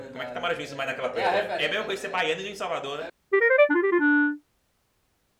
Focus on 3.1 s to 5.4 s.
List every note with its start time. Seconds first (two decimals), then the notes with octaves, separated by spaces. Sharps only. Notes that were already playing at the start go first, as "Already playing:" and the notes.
3.33 G4
3.41 A#4
3.50 C5
3.58 D5
3.70 D4
3.75 F4
3.82 G4
3.92 F4
4.00 D4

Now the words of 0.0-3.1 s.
Como é que Itamarajuense mais naquela É a pedra? É, referência. a mesma coisa ser baiano e em Salvador, É né?